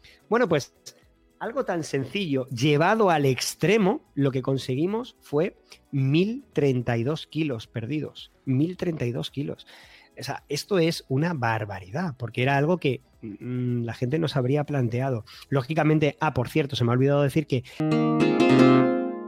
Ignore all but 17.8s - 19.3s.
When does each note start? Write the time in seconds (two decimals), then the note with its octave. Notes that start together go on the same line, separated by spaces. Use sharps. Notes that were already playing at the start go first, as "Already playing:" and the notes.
Already playing: D#3
17.91 A#3
18.20 G#3 C4 F4
18.40 C4 F4
18.49 C3 D#4
18.59 C4 F4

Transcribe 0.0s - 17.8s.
Bueno, pues algo tan sencillo, llevado al extremo, lo que conseguimos fue 1032 kilos perdidos. 1032 kilos. Esto es una barbaridad, porque era algo que mm, la gente no se habría planteado. Lógicamente, ah, por cierto, se me ha olvidado decir que